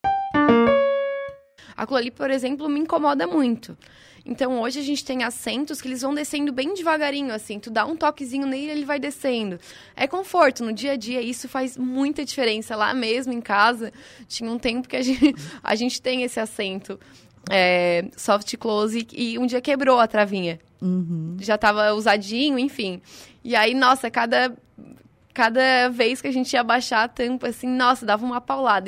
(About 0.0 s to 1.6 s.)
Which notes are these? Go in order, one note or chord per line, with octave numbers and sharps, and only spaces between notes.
G5
D4
A#3
C#5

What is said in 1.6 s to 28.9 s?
Aquilo ali, por exemplo, me incomoda muito. Então hoje a gente tem assentos que eles vão descendo bem devagarinho, assim. Tu dá um toquezinho nele ele vai descendo. É conforto. No dia a dia isso faz muita diferença. Lá mesmo em casa, tinha um tempo que a gente, a gente tem esse assento é, soft close e um dia quebrou a travinha. Uhum. Já estava usadinho, enfim. E aí, nossa, cada cada vez que a gente ia baixar a tampa, assim, nossa, dava uma paulada.